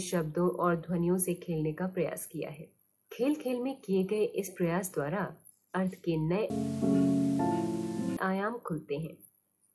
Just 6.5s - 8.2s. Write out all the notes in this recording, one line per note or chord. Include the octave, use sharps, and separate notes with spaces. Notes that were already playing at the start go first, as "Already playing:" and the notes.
Already playing: F#2 C#3 A3 C#4 F5
C#3 F#3 A3 C#4
A2 F3 A3 F5 A5
A2 F#3 C4